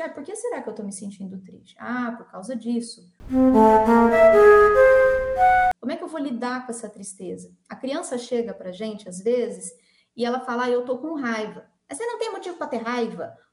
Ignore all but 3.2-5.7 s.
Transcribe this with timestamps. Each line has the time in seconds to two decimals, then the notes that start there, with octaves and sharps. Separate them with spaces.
3.30 C4
3.53 A3
3.86 A#3
4.11 E5
4.32 G#4
4.75 C5
5.37 F#5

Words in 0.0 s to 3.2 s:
Ah, por que será que eu tô me sentindo triste? Ah, por causa disso.